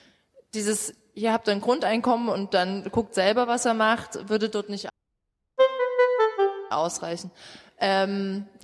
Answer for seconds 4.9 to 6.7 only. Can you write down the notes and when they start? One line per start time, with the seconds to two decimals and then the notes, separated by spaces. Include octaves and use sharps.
5.59 C5
5.79 B4
5.98 B4
6.19 A4
6.39 G4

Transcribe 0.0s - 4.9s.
dieses, ihr habt ein Grundeinkommen und dann guckt selber, was er macht, würde dort nicht